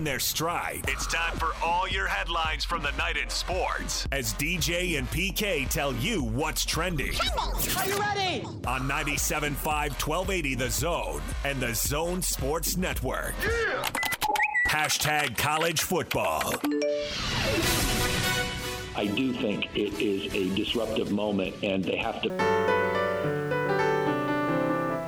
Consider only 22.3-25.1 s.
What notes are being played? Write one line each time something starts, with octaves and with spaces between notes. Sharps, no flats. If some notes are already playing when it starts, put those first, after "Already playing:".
Already playing: F#3
G2 A4
B4
F#3
D5
D3
B4
F#3 G4
A4
C3 D4
D4
E3 C4
D4
E4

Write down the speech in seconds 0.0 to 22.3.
their stride. It's time for all your headlines from the night in sports. As DJ and PK tell you what's trending. Are you ready? On 97.5 1280 The Zone and the Zone Sports Network. Yeah! Hashtag college football. I do think it is a disruptive moment, and they have to